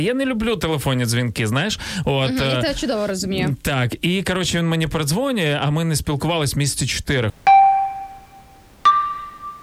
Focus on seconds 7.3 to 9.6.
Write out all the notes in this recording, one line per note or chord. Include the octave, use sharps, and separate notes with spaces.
G5
D6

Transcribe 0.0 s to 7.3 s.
Я не люблю телефонні дзвінки. Знаєш, от е, Я це чудово розумію. так, і коротше, він мені передзвонює, а ми не спілкувались місяці чотири.